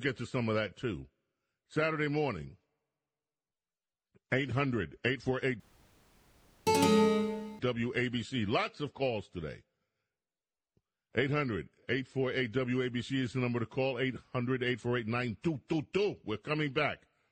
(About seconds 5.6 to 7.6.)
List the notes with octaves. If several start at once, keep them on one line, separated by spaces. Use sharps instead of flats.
A4
C#4
G#3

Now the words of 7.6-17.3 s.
WABC. Lots of calls today. 800 848 WABC is the number to call. 800 848 9222. We're coming back